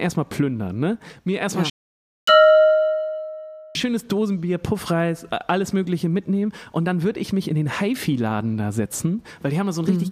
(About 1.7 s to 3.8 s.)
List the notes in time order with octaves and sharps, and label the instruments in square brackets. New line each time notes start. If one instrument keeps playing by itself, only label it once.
[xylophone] D#5 E6 F6 F#7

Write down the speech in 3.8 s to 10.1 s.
schönes Dosenbier, Puffreis, alles Mögliche mitnehmen und dann würde ich mich in den HiFi-Laden da setzen, weil die haben da so einen richtig